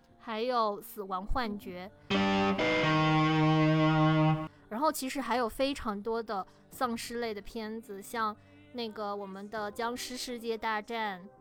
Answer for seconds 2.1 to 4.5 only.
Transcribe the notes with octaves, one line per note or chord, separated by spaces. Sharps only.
G3 D4
D#4 B4
D#3